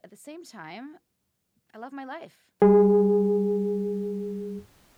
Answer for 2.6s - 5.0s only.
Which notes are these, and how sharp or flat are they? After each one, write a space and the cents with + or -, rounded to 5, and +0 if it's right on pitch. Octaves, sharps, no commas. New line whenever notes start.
G3 +0 G#4 -15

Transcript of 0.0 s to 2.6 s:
At the same time, I love my life.